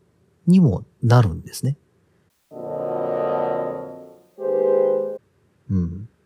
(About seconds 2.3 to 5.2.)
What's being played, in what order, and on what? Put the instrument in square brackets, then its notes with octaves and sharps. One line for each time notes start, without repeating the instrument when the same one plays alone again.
[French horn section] F2 A#2 D3 F#3 F#4 D#5
D#2 G#3 G4 B4 C5